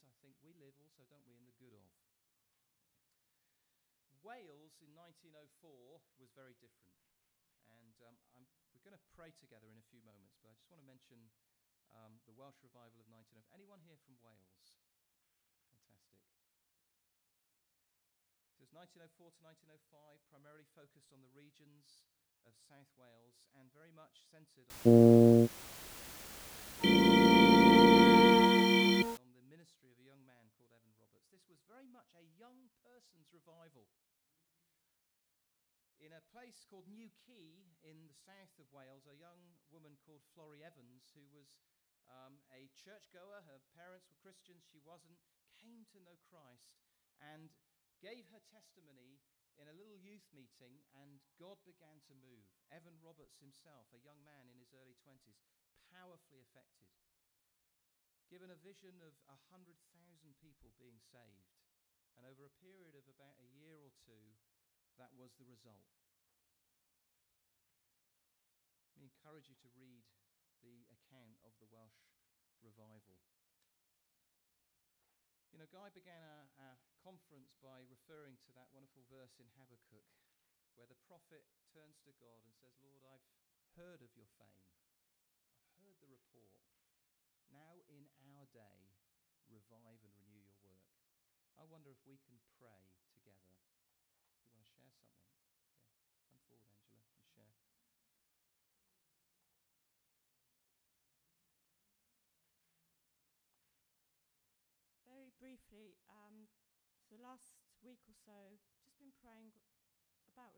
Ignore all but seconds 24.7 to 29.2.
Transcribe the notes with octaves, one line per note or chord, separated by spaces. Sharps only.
A#2
A1 G3 A#3 F4 A#4